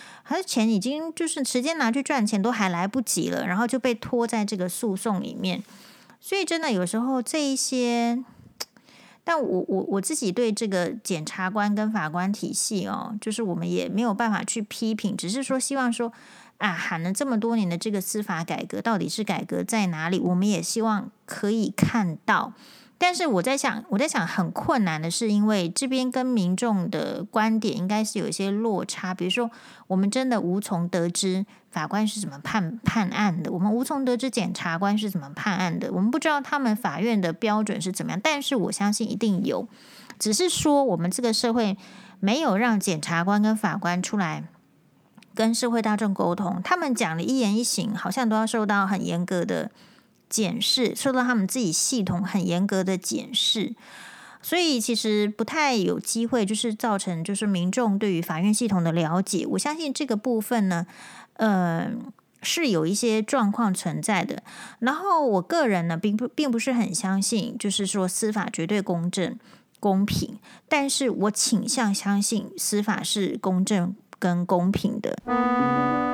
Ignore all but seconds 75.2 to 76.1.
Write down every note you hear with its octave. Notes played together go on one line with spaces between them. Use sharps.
A#3 B3
A#3
C#3
D4
D4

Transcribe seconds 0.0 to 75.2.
他的钱已经就是时间拿去赚钱都还来不及了，然后就被拖在这个诉讼里面。所以真的有时候这一些。但我我我自己对这个检察官跟法官体系哦，就是我们也没有办法去批评，只是说希望说啊，喊了这么多年的这个司法改革到底是改革在哪里？我们也希望可以看到。但是我在想，我在想很困难的是，因为这边跟民众的观点应该是有一些落差。比如说，我们真的无从得知法官是怎么判判案的，我们无从得知检察官是怎么判案的，我们不知道他们法院的标准是怎么样。但是我相信一定有，只是说我们这个社会没有让检察官跟法官出来跟社会大众沟通，他们讲的一言一行好像都要受到很严格的。检视受到他们自己系统很严格的检视，所以其实不太有机会，就是造成就是民众对于法院系统的了解。我相信这个部分呢，呃，是有一些状况存在的。然后我个人呢，并不并不是很相信，就是说司法绝对公正公平，但是我倾向相信司法是公正跟公平的。